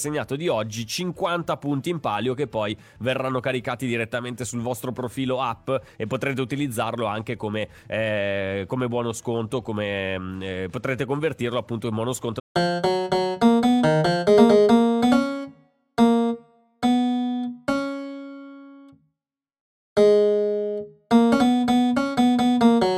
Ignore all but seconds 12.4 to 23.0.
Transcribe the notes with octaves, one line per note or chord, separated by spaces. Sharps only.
F3
F#3
F#3
A#3
B3
D#3
F3
G#3
A#3
G#3
A#3
B3
C#4
A#3
B3
C#4
G#3
A#3
C#4
B3
B3
C#4
B3
B3
A#3
F#3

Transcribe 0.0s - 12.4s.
segnato di oggi, 50 50 punti in palio che poi verranno caricati direttamente sul vostro profilo app e potrete utilizzarlo anche come, eh, come buono sconto, come mm, eh, potrete convertirlo appunto in buono sconto